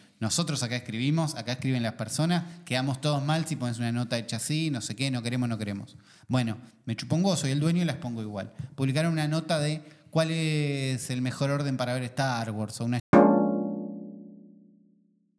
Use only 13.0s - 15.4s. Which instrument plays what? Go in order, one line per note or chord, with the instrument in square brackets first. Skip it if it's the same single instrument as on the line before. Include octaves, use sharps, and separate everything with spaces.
[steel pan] F3 G#3 A#3 C#4 D4 F4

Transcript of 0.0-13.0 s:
nosotros acá escribimos, acá escriben las personas, quedamos todos mal si pones una nota hecha así, no sé qué, no queremos, no queremos. Bueno, me chupo un huevo, soy el dueño y las pongo igual. Publicaron una nota de cuál es el mejor orden para ver Star Wars o una